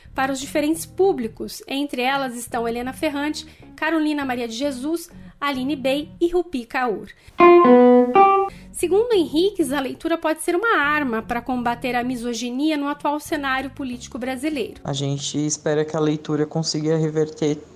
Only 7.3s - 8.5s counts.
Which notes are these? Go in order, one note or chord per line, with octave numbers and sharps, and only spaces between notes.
F4
B3
G4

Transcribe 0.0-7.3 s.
para os diferentes públicos. Entre elas estão Helena Ferrante, Carolina Maria de Jesus, Aline Bey e Rupi Kaur.